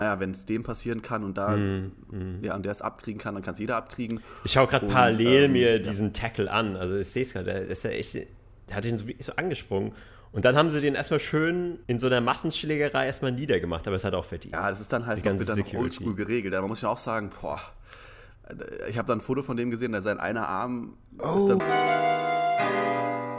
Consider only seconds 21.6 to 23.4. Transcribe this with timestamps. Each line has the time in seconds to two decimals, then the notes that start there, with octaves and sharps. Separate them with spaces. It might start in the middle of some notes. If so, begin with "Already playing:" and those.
Already playing: D#3 G#3 B3 E4 G4
21.69 F#5
21.87 F5
22.58 B2 G#3 B3 D4 G4